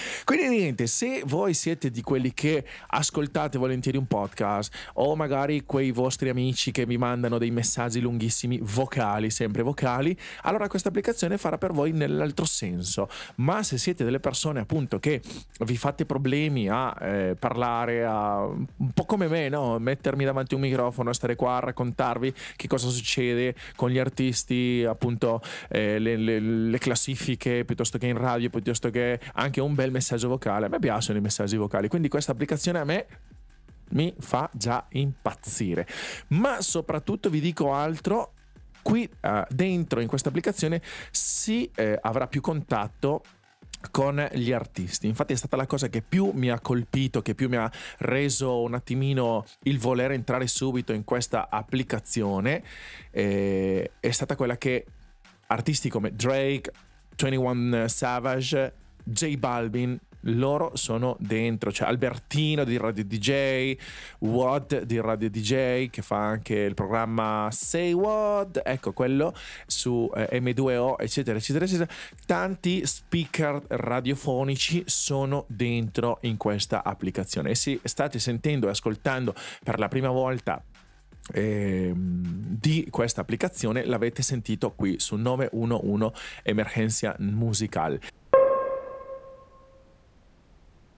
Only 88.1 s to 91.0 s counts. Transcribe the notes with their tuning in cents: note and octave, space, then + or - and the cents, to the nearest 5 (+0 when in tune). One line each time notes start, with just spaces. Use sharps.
C5 +40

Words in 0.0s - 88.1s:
Quindi niente, se voi siete di quelli che ascoltate volentieri un podcast o magari quei vostri amici che vi mandano dei messaggi lunghissimi vocali, sempre vocali, allora questa applicazione farà per voi nell'altro senso. Ma se siete delle persone appunto che vi fate problemi a eh, parlare, a, un po' come me, no? mettermi davanti a un microfono, stare qua a raccontarvi che cosa succede con gli artisti appunto appunto eh, le, le, le, classifiche piuttosto che in radio, piuttosto che anche un bel messaggio vocale. A me piacciono i messaggi vocali, quindi questa applicazione a me mi fa già impazzire. Ma soprattutto vi dico altro, qui uh, dentro in questa applicazione si eh, avrà più contatto con gli artisti. Infatti è stata la cosa che più mi ha colpito, che più mi ha reso un attimino il voler entrare subito in questa applicazione, eh, è stata quella che artisti come Drake, 21 Savage, J Balvin loro sono dentro, c'è Albertino di Radio DJ, Wad di Radio DJ che fa anche il programma Say What, ecco quello su eh, M2O eccetera eccetera eccetera, tanti speaker radiofonici sono dentro in questa applicazione. E se state sentendo e ascoltando per la prima volta eh, di questa applicazione l'avete sentito qui su 911 Emergenza Musical.